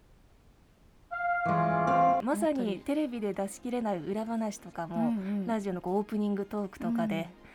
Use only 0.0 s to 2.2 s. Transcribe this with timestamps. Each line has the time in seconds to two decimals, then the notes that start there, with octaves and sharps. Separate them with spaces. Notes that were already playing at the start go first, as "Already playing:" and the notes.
1.11 F5
1.45 E3 G#3 C#4 F4 D6
1.87 C4 F5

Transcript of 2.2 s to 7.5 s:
まさにテレビで出しきれない裏話とかうんも、うん。ラジオのこうオープニングトークとかで